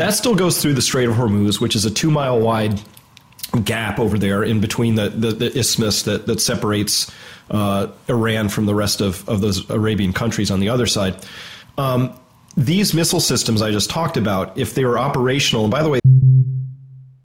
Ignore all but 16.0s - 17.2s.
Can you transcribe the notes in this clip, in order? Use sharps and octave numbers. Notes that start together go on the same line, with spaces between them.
C3
C3